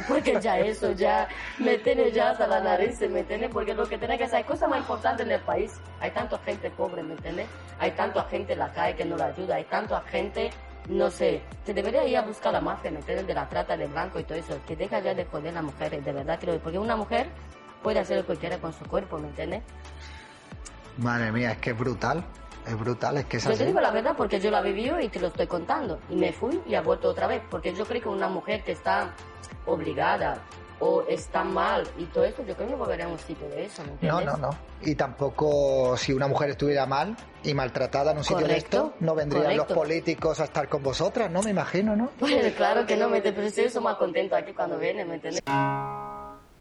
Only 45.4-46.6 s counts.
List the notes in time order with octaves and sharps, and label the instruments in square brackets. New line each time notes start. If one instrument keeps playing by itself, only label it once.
[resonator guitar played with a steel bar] C#3 G#3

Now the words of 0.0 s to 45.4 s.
Porque ya eso, ya me tiene ya hasta la nariz, ¿me entiendes? Porque lo que tiene que hacer, hay cosas más importantes en el país. Hay tanta gente pobre, ¿me entiendes? Hay tanta gente en la calle que no la ayuda, hay tanta gente, no sé, te debería ir a buscar la mafia, ¿me entiendes? De la trata de blanco y todo eso, que deja ya de joder a las mujeres, de verdad, creo, porque una mujer puede hacer lo que quiera con su cuerpo, ¿me entiendes? Madre mía, es que es brutal. Es brutal, es que es Yo te así. digo la verdad porque yo la viví y te lo estoy contando. Y me fui y ha vuelto otra vez. Porque yo creo que una mujer que está obligada o está mal y todo esto, yo creo que no volveré a un sitio de eso, ¿me No, no, no. Y tampoco si una mujer estuviera mal y maltratada en un sitio de esto, no vendrían correcto. los políticos a estar con vosotras, ¿no? Me imagino, ¿no? Pues claro que no, me pero si son más contentos aquí cuando vienen, ¿me entiendes?